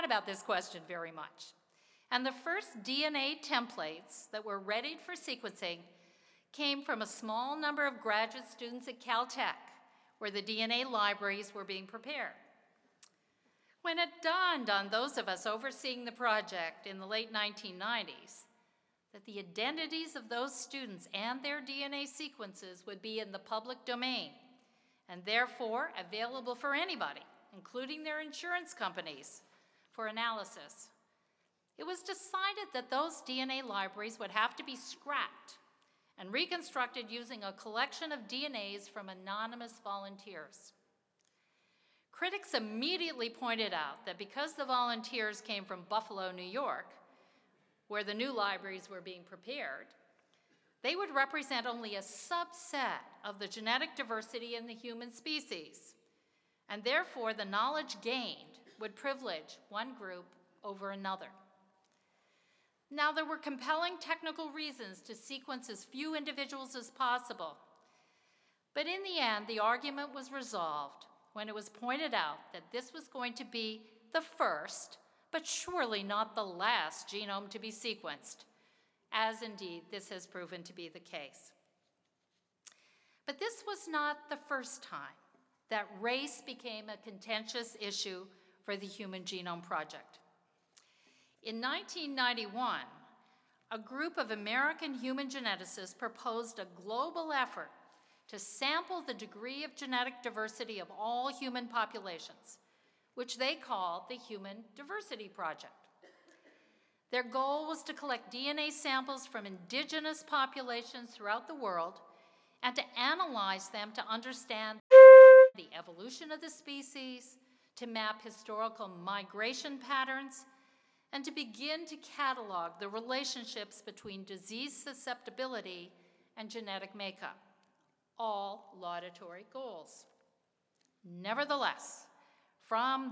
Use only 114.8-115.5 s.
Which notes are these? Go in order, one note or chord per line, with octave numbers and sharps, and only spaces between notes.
C5